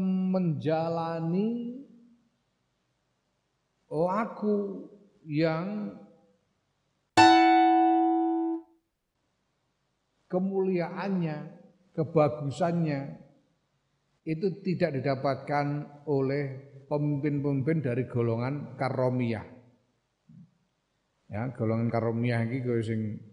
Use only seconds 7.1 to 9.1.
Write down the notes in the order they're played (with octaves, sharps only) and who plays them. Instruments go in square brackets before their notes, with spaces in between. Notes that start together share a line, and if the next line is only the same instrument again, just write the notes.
[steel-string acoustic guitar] E4 F#5 A5